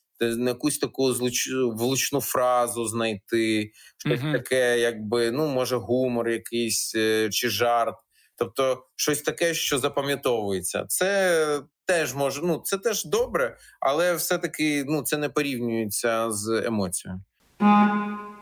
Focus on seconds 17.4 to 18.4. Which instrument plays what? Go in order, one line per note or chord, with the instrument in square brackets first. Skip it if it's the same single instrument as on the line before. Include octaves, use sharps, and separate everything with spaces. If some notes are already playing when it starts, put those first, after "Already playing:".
[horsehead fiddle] G#3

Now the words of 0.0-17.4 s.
на якусь таку злуч... влучну фразу знайти, щось uh-huh. таке, якби ну може гумор, якийсь е, чи жарт, тобто щось таке, що запам'ятовується. Це теж може, ну це теж добре, але все-таки ну це не порівнюється з емоцією.